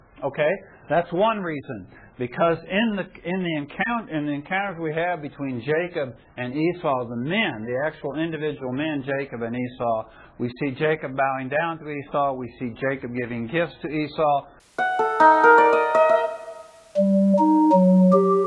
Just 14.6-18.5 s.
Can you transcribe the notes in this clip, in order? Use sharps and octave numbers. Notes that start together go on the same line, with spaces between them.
F#5
A4
D#4
A#4
D5
D#5
D#5
E5
G3
D#4
F#3
G4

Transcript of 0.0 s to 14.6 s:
okay, that's one reason. Because in the in the encounter in the encounters we have between Jacob and Esau, the men, the actual individual men, Jacob and Esau, we see Jacob bowing down to Esau. We see Jacob giving gifts to Esau.